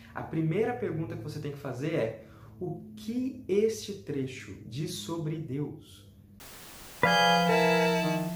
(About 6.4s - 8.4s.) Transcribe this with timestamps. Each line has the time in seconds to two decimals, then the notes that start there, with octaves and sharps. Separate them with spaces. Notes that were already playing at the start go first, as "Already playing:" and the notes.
7.03 F3 G#4 B4 D5 F5 G#5 G6
7.49 F3 E4 A#4 A5
8.03 D#3